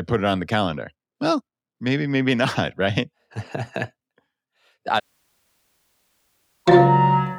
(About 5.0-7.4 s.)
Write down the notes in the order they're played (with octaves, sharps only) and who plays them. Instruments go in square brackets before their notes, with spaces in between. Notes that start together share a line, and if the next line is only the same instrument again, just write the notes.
[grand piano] C#2 D5 A6 [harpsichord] F3 [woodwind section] F#3 [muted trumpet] A#5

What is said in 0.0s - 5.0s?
put it on the calendar? Well, maybe, maybe not, right? I